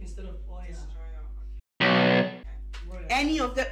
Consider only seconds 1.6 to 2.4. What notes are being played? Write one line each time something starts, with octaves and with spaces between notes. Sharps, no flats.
B1